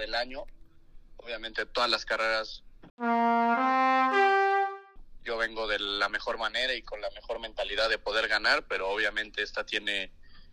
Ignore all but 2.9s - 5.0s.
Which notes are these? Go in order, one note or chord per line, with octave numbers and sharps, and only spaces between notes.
A#3
C4
G4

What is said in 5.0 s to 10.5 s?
yo vengo de la mejor manera y con la mejor mentalidad de poder ganar, pero obviamente esta tiene,